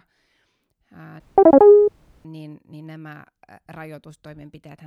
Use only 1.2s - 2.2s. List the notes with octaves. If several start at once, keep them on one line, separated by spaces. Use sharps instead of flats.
G4
E4
C#4
G#4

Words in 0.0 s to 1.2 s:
äh,